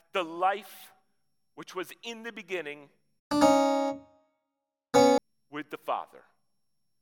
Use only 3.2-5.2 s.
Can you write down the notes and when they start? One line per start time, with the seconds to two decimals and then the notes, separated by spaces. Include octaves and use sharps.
3.31 D4
3.41 C#4 D#4
4.94 B3 C#4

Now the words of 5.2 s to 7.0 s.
with the Father.